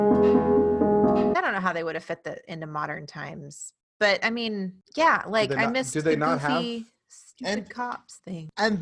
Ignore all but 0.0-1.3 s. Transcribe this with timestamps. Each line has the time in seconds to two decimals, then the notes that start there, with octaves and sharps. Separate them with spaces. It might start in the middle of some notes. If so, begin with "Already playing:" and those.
Already playing: G#3
0.11 E2
0.34 E2
0.57 E2
0.81 G#3
1.03 B1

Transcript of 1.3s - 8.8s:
I don't know how they would have fit that into modern times. But I mean, yeah, like they I not- missed do they the not have- goofy stupid And- cops thing. and